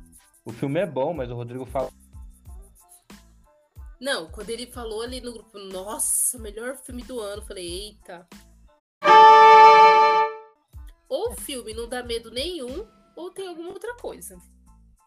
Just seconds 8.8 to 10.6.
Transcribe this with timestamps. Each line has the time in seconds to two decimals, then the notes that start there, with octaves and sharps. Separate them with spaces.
9.03 A4 D5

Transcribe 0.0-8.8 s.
O filme é bom, mas o Rodrigo fala. Não, quando ele falou ali no grupo, nossa, melhor filme do ano, eu falei, eita.